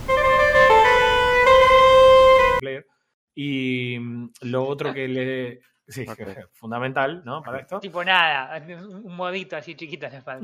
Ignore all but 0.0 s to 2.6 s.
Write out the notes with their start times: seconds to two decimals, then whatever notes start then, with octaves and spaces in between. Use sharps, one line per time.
0.09 C5
0.17 D5
0.24 C5
0.39 D5
0.54 C5
0.70 A4
0.85 B4
1.46 C5
1.61 C5
2.39 B4